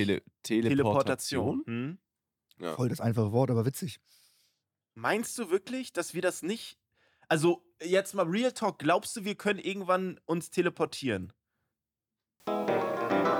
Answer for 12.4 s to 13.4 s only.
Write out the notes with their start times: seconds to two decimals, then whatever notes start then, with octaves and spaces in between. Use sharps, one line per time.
12.47 G#3 B3 E4
12.68 A#2 D#3 F#3 G3
12.81 C#5
12.97 A#2 F4
13.10 G2 C3 E3 F3 G3
13.25 G#3 F4 G4 B4 E5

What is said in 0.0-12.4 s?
Tele Teleportation. Teleportation. Hm? Voll das einfache Wort, aber witzig. Meinst du wirklich, dass wir das nicht. Also, jetzt mal Real Talk, glaubst du, wir können irgendwann uns teleportieren?